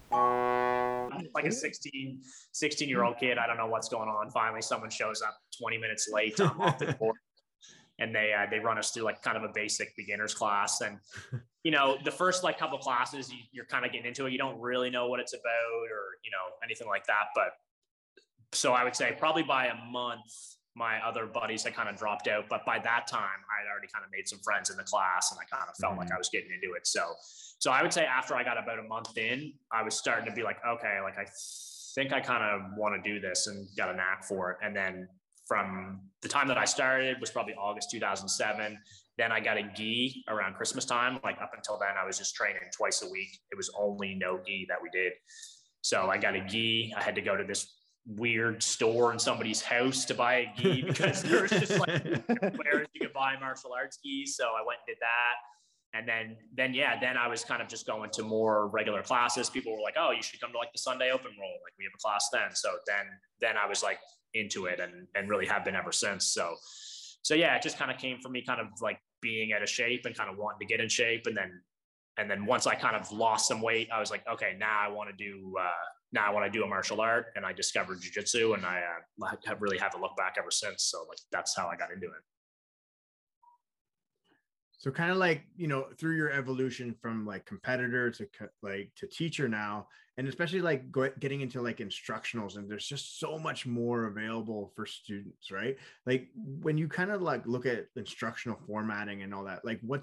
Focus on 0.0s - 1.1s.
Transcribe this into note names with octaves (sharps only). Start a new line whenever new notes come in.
B2 G#5 C#6